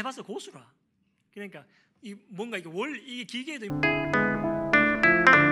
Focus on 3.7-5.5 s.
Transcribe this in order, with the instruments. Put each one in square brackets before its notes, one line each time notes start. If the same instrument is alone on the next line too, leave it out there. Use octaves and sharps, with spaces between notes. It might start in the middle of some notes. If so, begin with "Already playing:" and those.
Already playing: [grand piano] D3 C4
[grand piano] E4 [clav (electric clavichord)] G#4
[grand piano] G#3 [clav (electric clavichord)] B3
[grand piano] E4
[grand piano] A3 [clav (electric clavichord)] D4
[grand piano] F3 [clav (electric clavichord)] E4
[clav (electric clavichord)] C4
[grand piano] D3 [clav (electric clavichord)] D4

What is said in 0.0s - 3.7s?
봤어 고수라. 그러니까 이 뭔가 이게 원 이게 기계에도